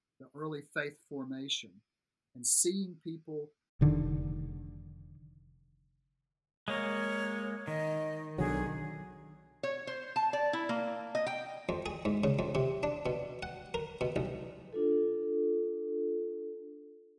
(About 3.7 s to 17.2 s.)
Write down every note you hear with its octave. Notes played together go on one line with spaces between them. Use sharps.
F1 D3 D#3
G#3 A#3 A#4 C#5
D#3 D#5
B1 D3 F#3 G#4
C#5
C5
A5
D5
E4
A#3
D#5
G5
F2
G#4
G#2
C#3
F2
C3
D4
B2
F#5
A#4
B2
B1
D4 F4 A4